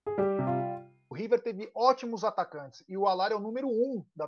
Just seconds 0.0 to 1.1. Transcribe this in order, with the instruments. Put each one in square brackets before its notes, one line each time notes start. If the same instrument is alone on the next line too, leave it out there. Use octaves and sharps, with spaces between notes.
[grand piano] G#4
[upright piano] G3 [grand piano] G4
[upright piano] C3
[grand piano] F4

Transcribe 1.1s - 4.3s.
River teve ótimos atacantes. E o Alário é o número um da